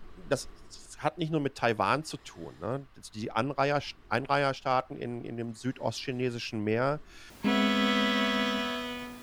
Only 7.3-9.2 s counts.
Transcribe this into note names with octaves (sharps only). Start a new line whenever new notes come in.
G#3 B3 C4 C#5 E5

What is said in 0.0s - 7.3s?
das hat nicht nur mit Taiwan zu tun. Ne? Die Anreiher, Einreiherstaaten in, in dem südostchinesischen Meer,